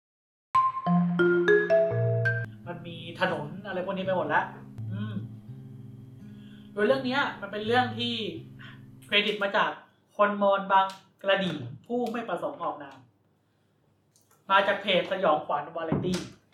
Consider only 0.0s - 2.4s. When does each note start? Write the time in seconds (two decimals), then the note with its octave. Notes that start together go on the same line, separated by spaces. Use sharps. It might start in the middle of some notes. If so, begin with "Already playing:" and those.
0.55 C6
0.87 F3
1.19 F4
1.48 G#4
1.70 E5
1.91 A#2
2.25 G6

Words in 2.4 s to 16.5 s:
มันมีถนนอะไรพวกนี้ไปหมดแล้วอืมโดยเรื่องเนี้ยมันเป็นเรื่องที่เครดิตมาจากคนมอญบางกระดี่ผู้ไม่ประสงค์ออกนามมาจากเพจสยองขวัญวาไรตี้